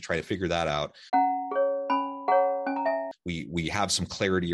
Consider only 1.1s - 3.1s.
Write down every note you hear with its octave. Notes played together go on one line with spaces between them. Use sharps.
C#4 F#5 A#5
G#4 C#5
C#4 G#5 B5
G#4 C#5 F#5 A#5
C#4 G#5
A#5
E5 G#5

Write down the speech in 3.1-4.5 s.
We we have some clarity